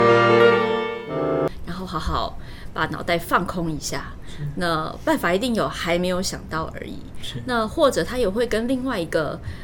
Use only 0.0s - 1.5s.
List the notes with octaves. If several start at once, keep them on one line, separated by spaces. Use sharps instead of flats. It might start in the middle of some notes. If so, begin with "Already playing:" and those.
Already playing: A#2 G3 A#3
F4
A4
A#4
A4
D2 C3 D#3